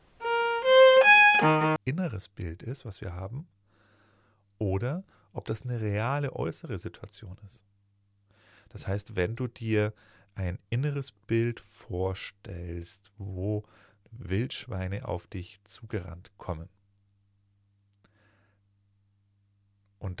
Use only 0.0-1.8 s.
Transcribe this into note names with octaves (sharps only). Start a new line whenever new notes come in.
A#4
C5
G#5
D#3